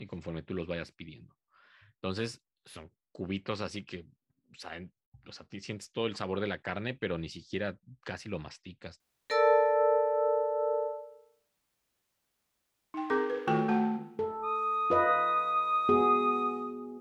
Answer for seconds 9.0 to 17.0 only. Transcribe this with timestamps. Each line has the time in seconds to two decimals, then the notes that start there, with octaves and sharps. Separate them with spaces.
9.30 A4 A#4 D5 A5 E6
12.94 D#4 G5
13.10 C4 G#4 A#4 D6
13.30 B4
13.47 D#3 A3 F4 F#4 A4 G5
13.69 A3 F#4 F#5 A5
14.19 A4
14.43 D#6
14.90 F4 B4 D#5
15.89 B3 F#4 G#4